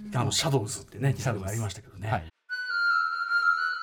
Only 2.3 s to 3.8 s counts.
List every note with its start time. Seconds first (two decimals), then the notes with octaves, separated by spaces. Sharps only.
2.50 F#6
2.70 F6
2.90 E6
3.11 F6
3.27 F6
3.42 E6
3.57 F#6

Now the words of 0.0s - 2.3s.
あのシャドウズってねシャドウがありましたけどね、はい。